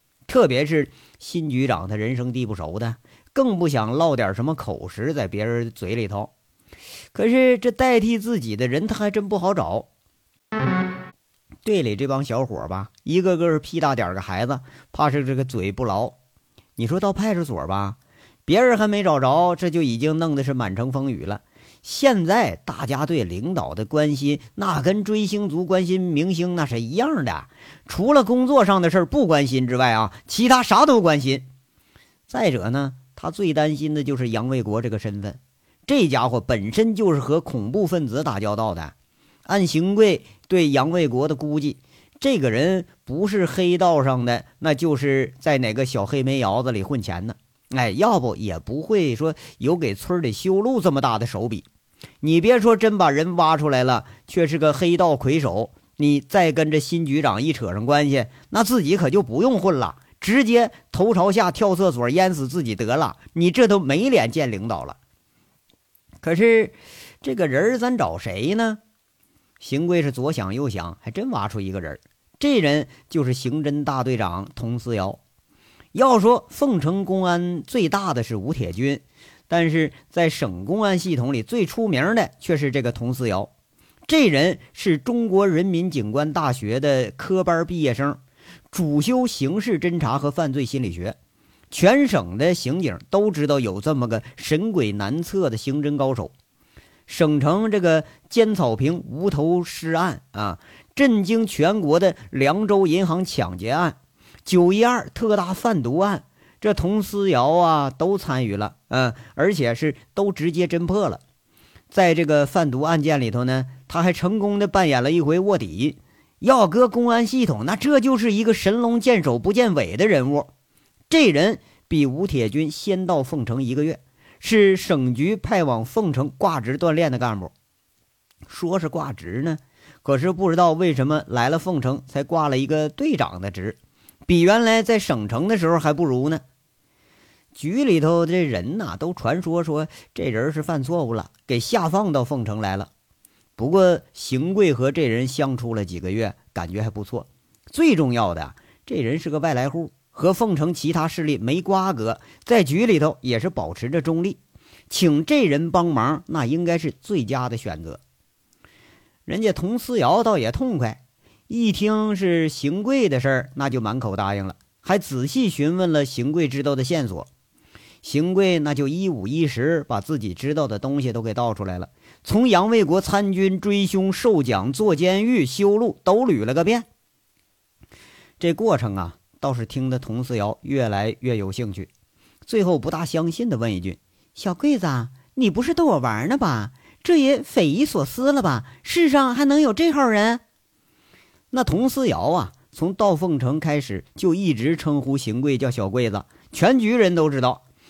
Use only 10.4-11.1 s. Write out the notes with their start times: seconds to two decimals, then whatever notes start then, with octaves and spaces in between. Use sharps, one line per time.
10.52 A3
10.59 C3
10.66 F#3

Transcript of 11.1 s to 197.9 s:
队里这帮小伙吧，一个个屁大点个孩子，怕是这个嘴不牢。你说到派出所吧，别人还没找着，这就已经弄得是满城风雨了。现在大家对领导的关心，那跟追星族关心明星那是一样的。除了工作上的事不关心之外啊，其他啥都关心。再者呢，他最担心的就是杨卫国这个身份。这家伙本身就是和恐怖分子打交道的，按邢贵对杨卫国的估计，这个人不是黑道上的，那就是在哪个小黑煤窑子里混钱呢？哎，要不也不会说有给村里修路这么大的手笔。你别说真把人挖出来了，却是个黑道魁首，你再跟着新局长一扯上关系，那自己可就不用混了，直接头朝下跳厕所淹死自己得了。你这都没脸见领导了。可是，这个人咱找谁呢？邢贵是左想右想，还真挖出一个人这人就是刑侦大队长佟思瑶。要说凤城公安最大的是吴铁军，但是在省公安系统里最出名的却是这个佟思瑶。这人是中国人民警官大学的科班毕业生，主修刑事侦查和犯罪心理学。全省的刑警都知道有这么个神鬼难测的刑侦高手。省城这个尖草坪无头尸案啊，震惊全国的凉州银行抢劫案，九一二特大贩毒案，这佟思瑶啊都参与了，嗯，而且是都直接侦破了。在这个贩毒案件里头呢，他还成功的扮演了一回卧底。要搁公安系统，那这就是一个神龙见首不见尾的人物。这人比吴铁军先到凤城一个月，是省局派往凤城挂职锻炼的干部。说是挂职呢，可是不知道为什么来了凤城才挂了一个队长的职，比原来在省城的时候还不如呢。局里头这人呐，都传说说这人是犯错误了，给下放到凤城来了。不过邢贵和这人相处了几个月，感觉还不错。最重要的，这人是个外来户。和凤城其他势力没瓜葛，在局里头也是保持着中立，请这人帮忙，那应该是最佳的选择。人家佟思瑶倒也痛快，一听是邢贵的事儿，那就满口答应了，还仔细询问了邢贵知道的线索。邢贵那就一五一十把自己知道的东西都给道出来了，从杨卫国参军、追凶、受奖、坐监狱、修路都捋了个遍。这过程啊，倒是听得佟四瑶越来越有兴趣，最后不大相信的问一句：“小桂子，你不是逗我玩呢吧？这也匪夷所思了吧？世上还能有这号人？”那佟思瑶啊，从到凤城开始就一直称呼邢贵叫小贵子，全局人都知道。